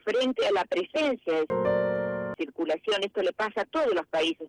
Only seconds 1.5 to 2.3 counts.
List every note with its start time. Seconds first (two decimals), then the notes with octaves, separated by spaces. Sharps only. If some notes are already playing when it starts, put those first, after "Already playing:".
Already playing: A#2 F#3 A3 A#4 C5
1.65 D5